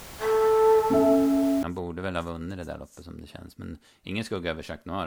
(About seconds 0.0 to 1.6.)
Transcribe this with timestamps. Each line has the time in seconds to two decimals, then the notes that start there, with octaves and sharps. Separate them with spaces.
0.20 A4
0.90 C#4 E5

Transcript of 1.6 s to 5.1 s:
Han borde väl ha vunnit det där loppet som det känns. Men ingen skugga över Jacques Noir.